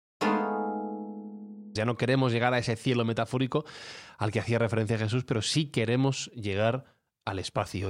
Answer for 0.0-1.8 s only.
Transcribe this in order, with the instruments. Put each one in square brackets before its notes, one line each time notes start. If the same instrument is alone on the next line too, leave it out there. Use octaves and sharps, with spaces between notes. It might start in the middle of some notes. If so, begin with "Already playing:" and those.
[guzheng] G#3 A3 B3 D#4 F4